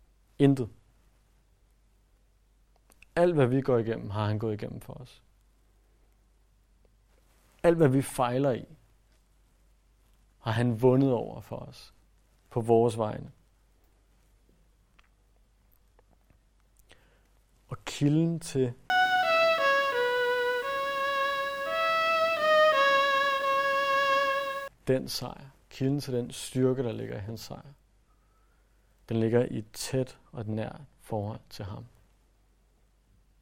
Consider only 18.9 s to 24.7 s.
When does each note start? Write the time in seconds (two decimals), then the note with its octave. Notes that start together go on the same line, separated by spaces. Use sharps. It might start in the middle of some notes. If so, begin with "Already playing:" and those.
Already playing: F#5
19.25 E5
19.61 C#5
19.95 B4
20.65 C#5
21.70 E5
22.39 D#5
22.75 C#5
23.44 C#5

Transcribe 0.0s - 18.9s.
Intet. Alt hvad vi går igennem, har han gået igennem for os. Alt hvad vi fejler i, har han vundet over for os på vores vegne. Og kilden til